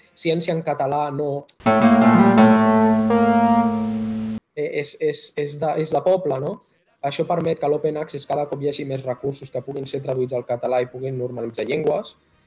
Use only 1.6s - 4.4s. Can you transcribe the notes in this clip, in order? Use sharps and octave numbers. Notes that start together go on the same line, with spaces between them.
A2 A3
A2 A#3
A#2 A3
F3
G3
A2 A3
A#3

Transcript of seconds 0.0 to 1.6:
ciència en català no,